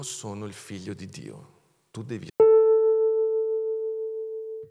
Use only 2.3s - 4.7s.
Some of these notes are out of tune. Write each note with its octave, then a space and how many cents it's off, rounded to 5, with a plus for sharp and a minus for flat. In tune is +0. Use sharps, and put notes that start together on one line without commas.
A4 +5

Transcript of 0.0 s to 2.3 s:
sono il figlio di Dio, tu devi